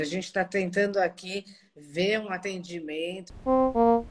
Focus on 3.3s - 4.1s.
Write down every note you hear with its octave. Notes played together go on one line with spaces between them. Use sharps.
C4
A#3